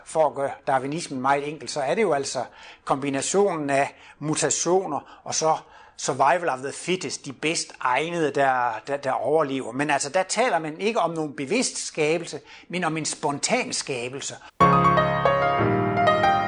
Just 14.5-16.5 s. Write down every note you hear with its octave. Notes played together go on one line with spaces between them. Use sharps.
C#2 C#3 F3 C#6
D#6
C#6
D#5
C#5
F5
A#1 G#2 D#3 G3
F5
D#5
G5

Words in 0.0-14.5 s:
for at gøre darwinismen meget enkelt, så er det jo altså kombinationen af mutationer og så survival of the fittest, de bedst egnede, der, der, der overlever. Men altså, der taler man ikke om nogen bevidst skabelse, men om en spontan skabelse.